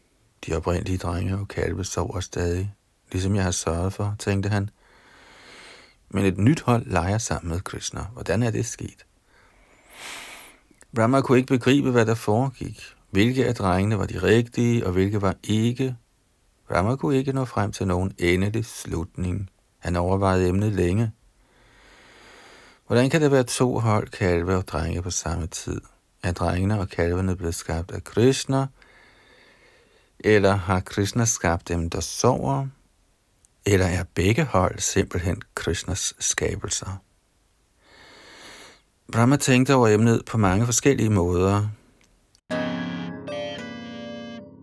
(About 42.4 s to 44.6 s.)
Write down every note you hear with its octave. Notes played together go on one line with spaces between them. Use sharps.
F2 G#2 C#3 F3 B3 D#5 F#5 G#6
C5 D5 F5
A#3 B4